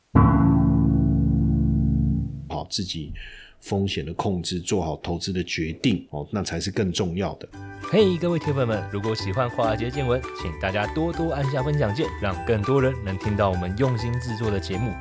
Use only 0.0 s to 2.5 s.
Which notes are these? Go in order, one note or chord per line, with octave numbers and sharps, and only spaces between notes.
C#2 A2 E3 C#4